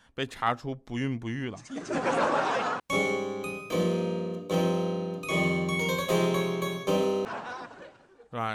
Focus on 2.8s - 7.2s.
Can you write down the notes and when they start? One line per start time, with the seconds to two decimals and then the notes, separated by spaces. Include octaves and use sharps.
2.90 G#2 G3 C#4 C#6
3.44 D#6
3.70 G2 F3 A#3 D#4
4.50 G2 F3 C4 D#4
5.23 D#6
5.29 F2 D#3 G3 C#6
5.69 C#6
5.79 A#4
5.89 C5
5.99 C#5
6.09 C3 F3 G#3 C4 D#4 D#5
6.34 C#5
6.62 C#5
6.87 G2 G3 C4 D#4